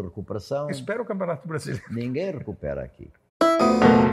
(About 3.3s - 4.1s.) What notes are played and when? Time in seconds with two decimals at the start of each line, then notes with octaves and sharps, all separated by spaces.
3.41 E4 E5
3.60 D2 F3 B3 D#6
3.82 F#1 B2 F#3 A3 A#3